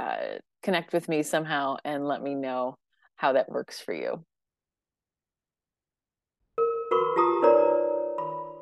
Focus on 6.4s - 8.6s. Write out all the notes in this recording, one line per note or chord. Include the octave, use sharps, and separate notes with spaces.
A#4
F#4 A#4 B4 B5 C#6
F4 G4 A5 A#5 D#6
D#4 A#4 B4 C#5 D5 A#5
B5